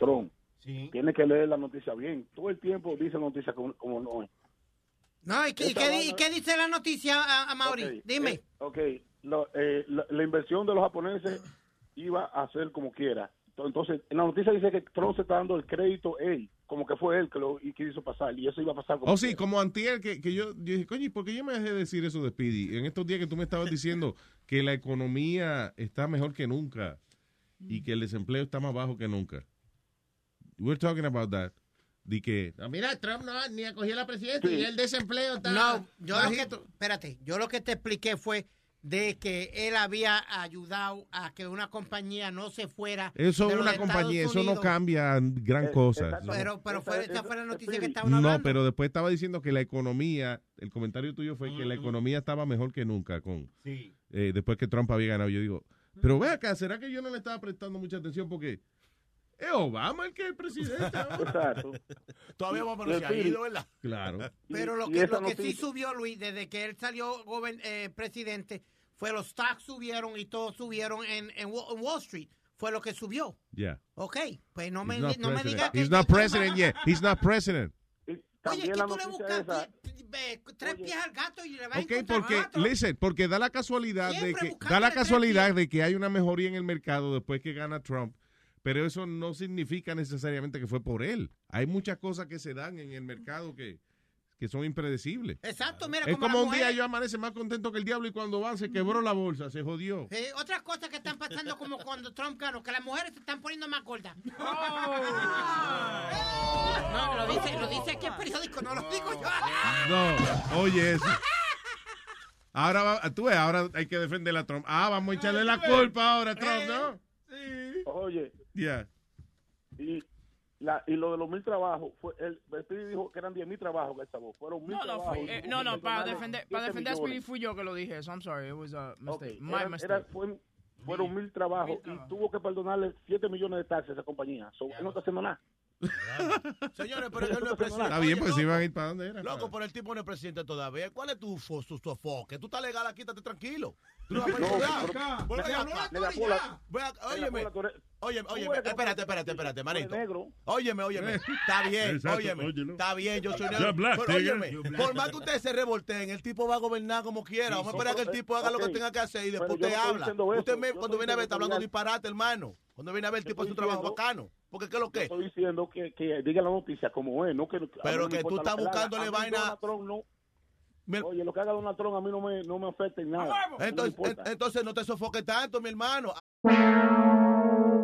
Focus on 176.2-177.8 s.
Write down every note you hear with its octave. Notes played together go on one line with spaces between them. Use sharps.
A3 A#3 C#5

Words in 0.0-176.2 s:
Trump. Tiene que leer la noticia bien. Todo el tiempo dice noticias como, como no es. No, ¿y qué, dice la noticia, a, a Mauri? Dime. eh, ok, lo- eh, la, la inversión de los japoneses iba a ser como quiera. Entonces, en la noticia dice que Trump se está dando el crédito él, como que fue él que lo y que hizo pasar, y eso iba a pasar como Oh, sí, como antier, que, que yo, yo dije, coño, ¿y ¿por qué yo me dejé de decir eso de Speedy? En estos días que tú me estabas diciendo que la economía está mejor que nunca y que el desempleo está más bajo que nunca. We're talking about that. De que, No, mira, Trump no, ni acogió la presidencia Sí. y el desempleo está No, yo lo que, espérate, yo lo que te expliqué fue de que él había ayudado a que una compañía no se fuera. eso es una compañía, eso no cambia gran cosa. Pero, pero fue, esta fue la noticia que estaban No, hablando. pero después estaba diciendo que la economía, el comentario tuyo fue que la economía estaba mejor que nunca con Sí. eh, después que Trump había ganado. Yo digo, pero ve acá, ¿será que yo no le estaba prestando mucha atención? Porque es Obama el que es el presidente. ahora. Exacto. Todavía vamos a ha ido, ¿verdad? Claro. Pero lo que, lo que sí subió, Luis, desde que él salió eh, presidente, fue los stocks subieron y todos subieron en, en Wa- en Wall Street. Fue lo que subió. Yeah. Ok, pues no me, He's not no me president. digas que... He's not president yet. He's not president. Oye, También que tú le buscas tres pies al gato y le vas a Ok, encontrar porque, listen, porque da la casualidad de que da la casualidad de que hay una mejoría en el mercado después que gana Trump, pero eso no significa necesariamente que fue por él. Hay muchas cosas que se dan en el mercado que, que son impredecibles. Exacto, mira, Es como, un día yo amanece más contento que el diablo y cuando va se quebró la bolsa, se jodió. Eh, otras cosas que están pasando como cuando Trump ganó, que las mujeres se están poniendo más gordas. No, lo dice, lo dice aquí el periódico, no lo digo yo. No, oye eso. Ahora va- tú ves, ahora hay que defender a Trump. Ah, vamos a echarle la culpa ahora a Trump, ¿no? Oye, Ya. y, la, y lo de los mil trabajos, fue el Speedy dijo que eran diez mil trabajos que salvó. Fueron mil No, no, trabajos. fue, eh, no, no, para defender, para defender a Speedy fui yo que lo dije eso. I'm sorry, it was a mistake. Ok, My era- mistake. era- fue- fueron mil trabajos y tuvo que perdonarle 7 millones de taxes a esa compañía. So, él no está haciendo nada. Señores, pero él no es presidente. Está bien, pues si loco, van a ir para dónde era. Loco, pero el tipo no es presidente todavía. ¿Cuál es tu, tu, tu enfoque? Tú estás legal aquí, estate tranquilo. Tú no vas a Vuelve acá. acá. Óyeme. Óyeme, óyeme. que- Espérate, espérate, espérate, manito. Óyeme, óyeme. Está bien, óyeme. Está bien, yo soy negro. óyeme, por más que ustedes se revolteen, el tipo va a gobernar como quiera. Vamos a esperar que el tipo haga lo que tenga que hacer y después usted habla. Usted cuando viene a ver está hablando disparate, hermano. Cuando viene a ver el tipo hace un trabajo bacano. Porque ¿qué es lo que? Estoy diciendo que, que diga la noticia como es, no que... Pero no que tú estás buscándole vaina- Donald Trump no... Oye, lo que haga Donald Trump a mí no me, no me afecta en nada. No Entonces, en- entonces no te sofoques tanto, mi hermano.